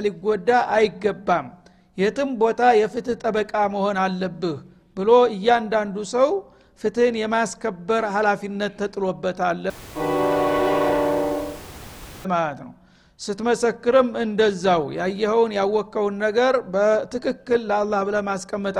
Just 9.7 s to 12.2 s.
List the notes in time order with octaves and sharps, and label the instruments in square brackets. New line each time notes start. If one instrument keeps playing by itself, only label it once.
[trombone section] D#3 D4 [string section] F#4 G4 B4